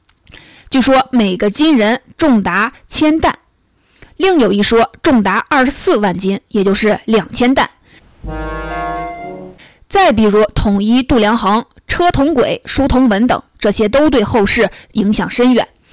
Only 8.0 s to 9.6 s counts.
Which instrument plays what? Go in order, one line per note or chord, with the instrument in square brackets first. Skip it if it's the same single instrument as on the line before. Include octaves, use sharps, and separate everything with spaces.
[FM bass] G#1 [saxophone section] D#3 [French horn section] E3 G3
[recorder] F5
[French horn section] D2 D#3 F#3